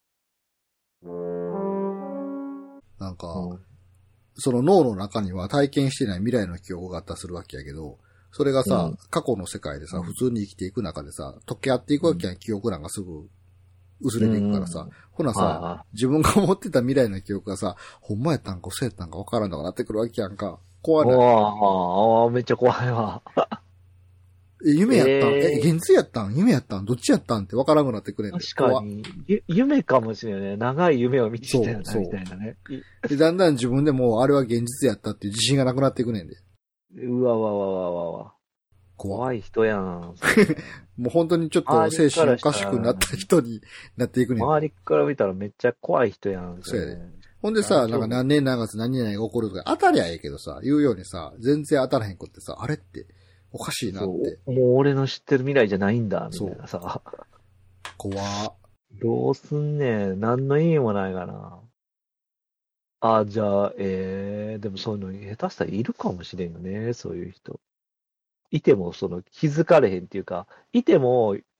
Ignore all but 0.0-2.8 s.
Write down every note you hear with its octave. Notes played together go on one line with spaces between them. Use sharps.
F2
G3
C#4